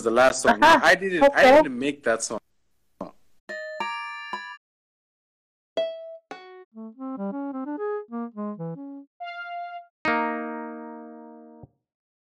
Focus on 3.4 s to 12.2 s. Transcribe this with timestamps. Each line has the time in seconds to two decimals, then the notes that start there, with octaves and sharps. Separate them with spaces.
3.49 D#5 A6
3.80 A#5 D6 G#6 D7
4.33 B5 G#6
5.77 E5
6.31 F#4
6.75 A3
6.95 C4
7.18 G3
7.32 C#4
7.53 C4
7.66 D4
7.78 G#4
8.11 A#3
8.34 G#3
8.58 E3
8.76 C#4
9.20 F5
10.05 A#3 D#4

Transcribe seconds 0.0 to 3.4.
the last song. Uh-huh. I didn't. I didn't make that song.